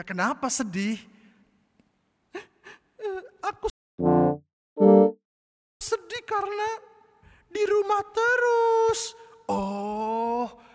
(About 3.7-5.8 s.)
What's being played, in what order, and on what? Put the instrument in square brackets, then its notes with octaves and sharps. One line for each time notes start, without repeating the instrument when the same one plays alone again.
[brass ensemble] F2 D3 F3 C4
G3 A#3 D4 A4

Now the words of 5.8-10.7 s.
sedih karena di rumah terus. Oh,